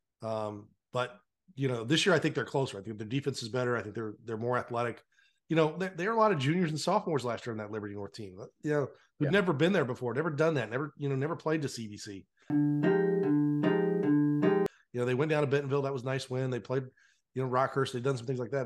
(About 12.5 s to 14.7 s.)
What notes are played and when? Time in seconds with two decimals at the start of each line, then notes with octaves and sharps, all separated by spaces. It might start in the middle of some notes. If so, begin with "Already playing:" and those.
Already playing: D3
12.83 F3 G#3 D#4 G4
13.23 D3
13.63 F3 G#3 D#4 G4
14.03 D3
14.42 F3 G#3 D#4 G4